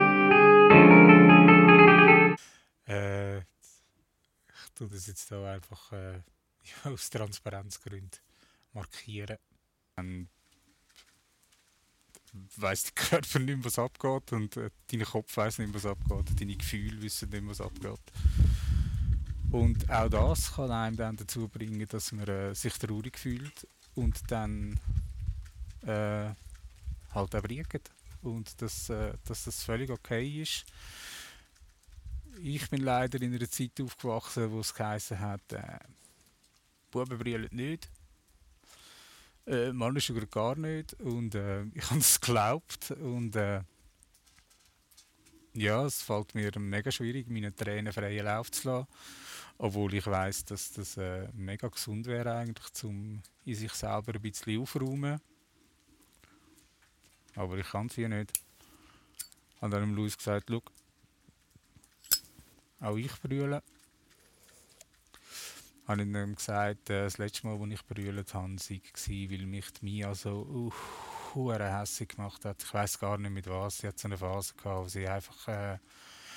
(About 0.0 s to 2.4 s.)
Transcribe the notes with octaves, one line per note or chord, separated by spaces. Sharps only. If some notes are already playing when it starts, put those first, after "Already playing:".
Already playing: D3 G3 C4 G4
G#4
D3 F3 G#3 C#4 A4
A#4
A4
G#4
A4
G#4
G#4
G4
G#4
A4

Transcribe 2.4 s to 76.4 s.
Äh, ich tue das jetzt da einfach äh, aus Transparenzgründen markieren. Ähm, weiß der Körper nicht was abgeht und äh, dein Kopf weiß nicht was abgeht, deine Gefühle wissen nicht was abgeht. Und auch das kann einem dann dazu bringen, dass man äh, sich traurig fühlt und dann äh, halt auch riegt. Und dass, äh, dass das völlig okay ist. Ich bin leider in einer Zeit aufgewachsen, wo es geheißen hat, äh, Buben brüllen nicht, äh, Männer schon gar nicht. Und äh, ich habe es geglaubt. Und äh, ja, es fällt mir mega schwierig, meine Tränen freien Lauf zu lassen. Obwohl ich weiß, dass das äh, mega gesund wäre, eigentlich, um in sich selber ein bisschen aufzuräumen. Aber ich kann es hier nicht. Ich habe dann Luis gesagt: Schau, auch ich brülle habe ich ihm gesagt, äh, das letzte Mal, als ich brüllt habe, war, weil mich die Mia so uh, hässlich gemacht hat. Ich weiß gar nicht mit was. Sie hat so eine Phase gehabt, wo sie einfach äh,